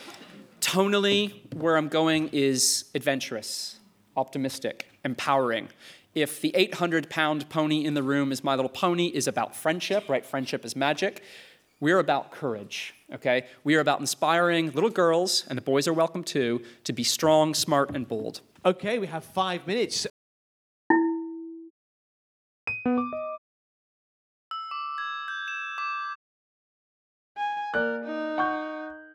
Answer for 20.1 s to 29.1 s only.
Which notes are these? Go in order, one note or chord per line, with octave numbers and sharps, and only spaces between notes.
E4
D#7
B3
D6
D#5
E6
D6
G#6
G6
E7
D6
G#5
A#3 A#4 D5 F#6
D#4
F#5 C#6 G6